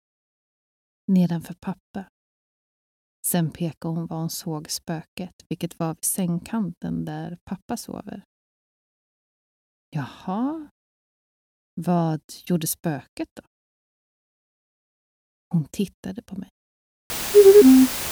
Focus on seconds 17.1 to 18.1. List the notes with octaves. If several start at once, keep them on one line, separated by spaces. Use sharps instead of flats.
G#4
G4
G#4
C4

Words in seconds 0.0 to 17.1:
Nedanför pappa. Sen pekade hon var hon såg spöket, vilket var vid sängkanten där pappa sover. Jaha, vad gjorde spöket då? Hon tittade på mig,